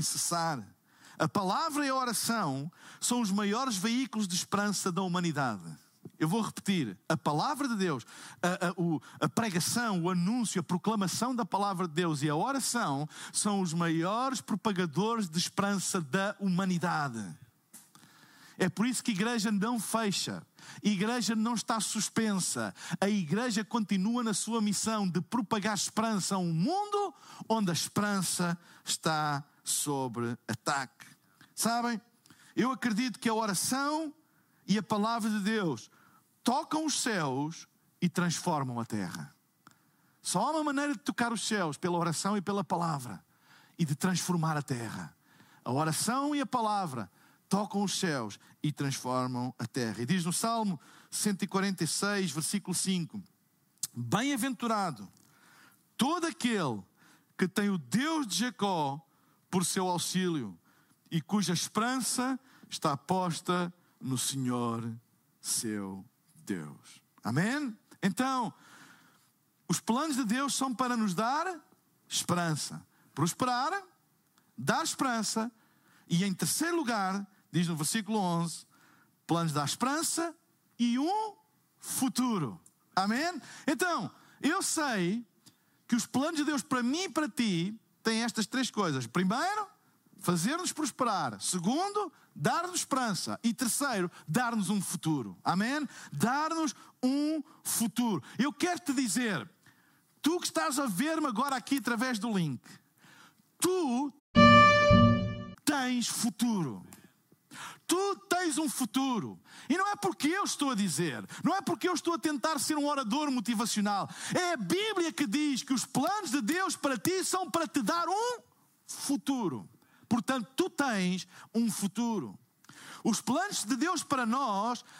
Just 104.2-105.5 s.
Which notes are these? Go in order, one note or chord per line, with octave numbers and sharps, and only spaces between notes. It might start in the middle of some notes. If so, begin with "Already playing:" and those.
A2 F#3 A#3 D5
A2 F#3 A#3